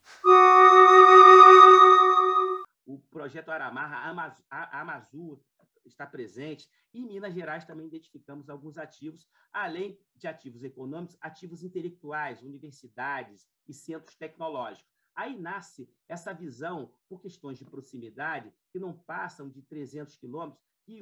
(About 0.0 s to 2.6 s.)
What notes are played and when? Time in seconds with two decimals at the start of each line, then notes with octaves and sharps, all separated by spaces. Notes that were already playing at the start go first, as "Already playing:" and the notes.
0.24 F#4 D6 D#6